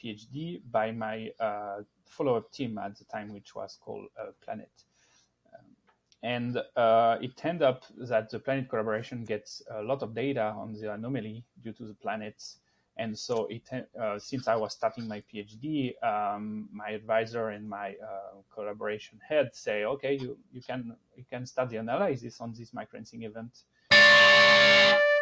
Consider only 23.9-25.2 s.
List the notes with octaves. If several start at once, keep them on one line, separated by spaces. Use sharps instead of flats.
G#3 F4 C#5 D5 A6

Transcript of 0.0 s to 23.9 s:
PhD by my uh, follow-up team at the time, which was called uh, Planet. Um, and uh, it turned up that the Planet collaboration gets a lot of data on the anomaly due to the planets. And so it, uh, since I was starting my PhD, um, my advisor and my uh, collaboration head say, okay, you, you can you can start the analysis on this microlensing event,